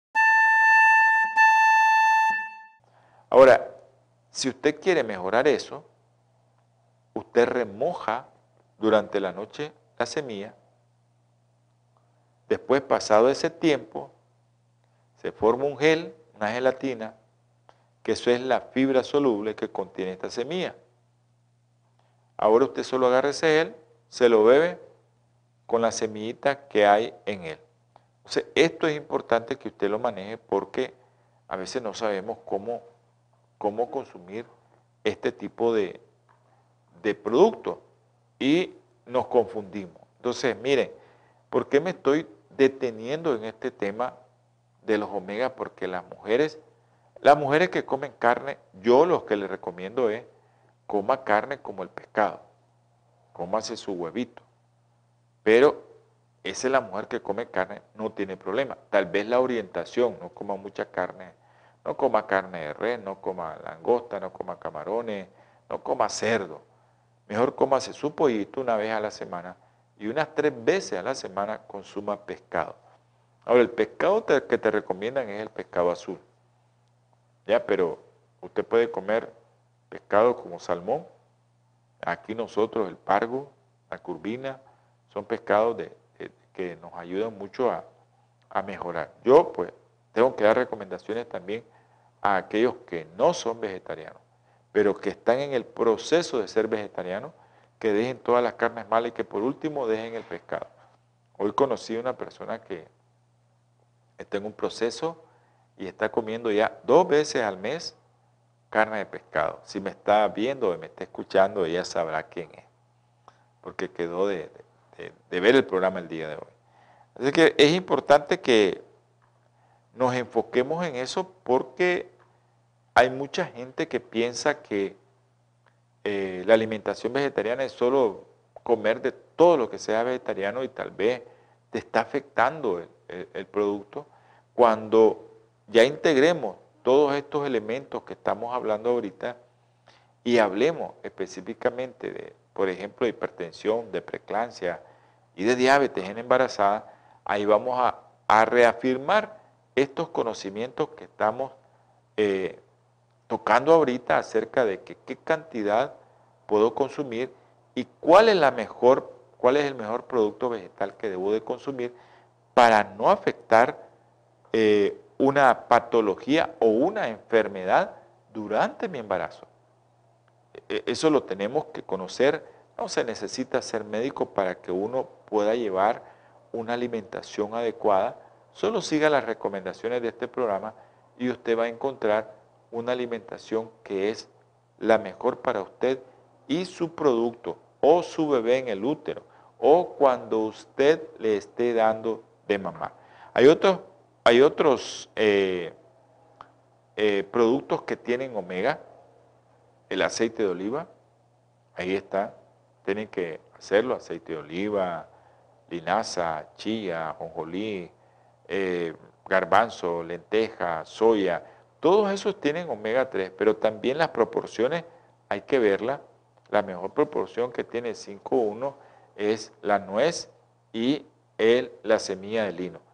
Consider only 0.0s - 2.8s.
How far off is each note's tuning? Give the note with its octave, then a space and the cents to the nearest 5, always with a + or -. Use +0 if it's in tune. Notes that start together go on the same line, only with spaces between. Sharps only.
A5 +15
A5 +10